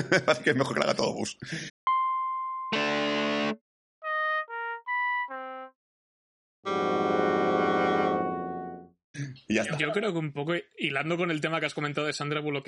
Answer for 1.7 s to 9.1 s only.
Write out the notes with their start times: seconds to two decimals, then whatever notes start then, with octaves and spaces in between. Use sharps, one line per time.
1.87 C6
2.73 A3 D4
4.04 D#5
4.49 A#4
4.88 B5
5.30 C4
6.66 F#1 F2 G#2 G3 F#4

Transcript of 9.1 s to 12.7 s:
Y ya está. Yo creo que un poco, hilando con el tema que has comentado de Sandra Bullock